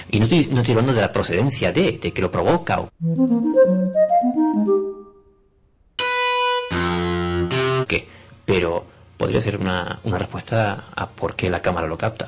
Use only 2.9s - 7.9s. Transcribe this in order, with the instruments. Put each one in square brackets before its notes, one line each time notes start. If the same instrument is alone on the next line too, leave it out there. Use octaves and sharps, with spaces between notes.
[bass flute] E3
C4
A#3
D#4
C5
F#3
D#5
F5
B3
D#4
G#3
G4
[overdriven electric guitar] B4
F2
C3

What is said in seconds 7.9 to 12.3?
qué, pero podría ser una, una respuesta a por qué la cámara lo capta.